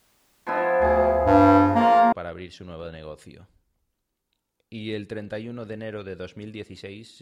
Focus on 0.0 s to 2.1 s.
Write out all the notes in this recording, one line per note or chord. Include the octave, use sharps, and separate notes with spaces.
F3 B3 E4
D2 G#4
G2
A#3 F4 A#5